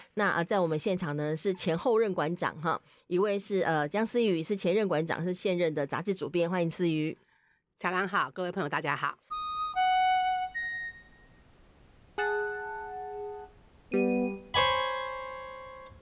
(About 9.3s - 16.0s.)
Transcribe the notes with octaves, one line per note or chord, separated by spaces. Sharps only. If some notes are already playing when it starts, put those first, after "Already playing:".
D#6
F#5
A#6
G#4 F#5 A5
G3 B3 D#7
C5 C#5 G#5 B5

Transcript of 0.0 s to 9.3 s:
那啊，在我们现场呢是前后任馆长哈，一位是呃江思瑜，是前任馆长，是现任的杂志主编，欢迎思瑜。乔兰好，各位朋友大家好。